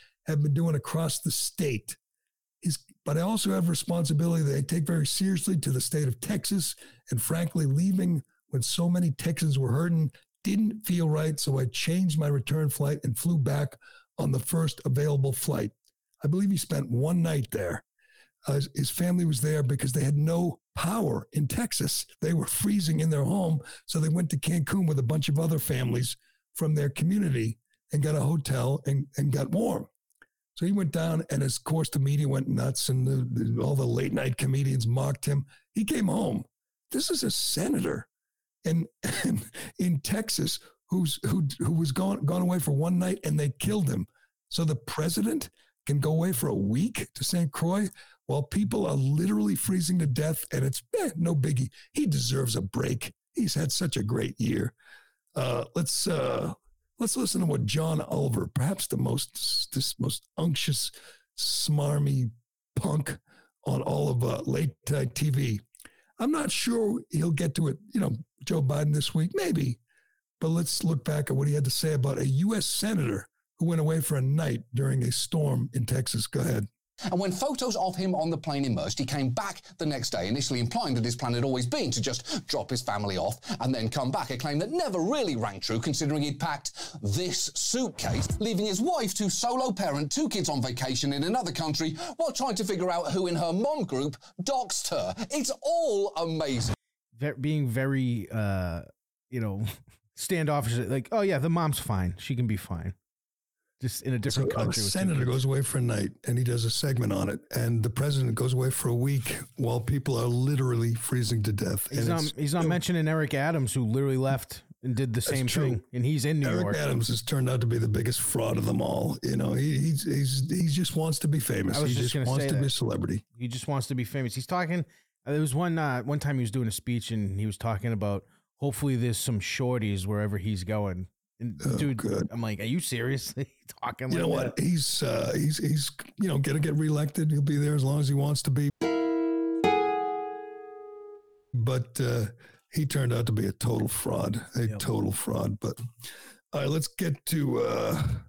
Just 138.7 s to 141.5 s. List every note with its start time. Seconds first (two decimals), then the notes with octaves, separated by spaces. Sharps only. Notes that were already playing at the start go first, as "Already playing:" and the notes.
138.81 E4 A#4 E5 F5
139.64 G#4 A4 F#5 G#5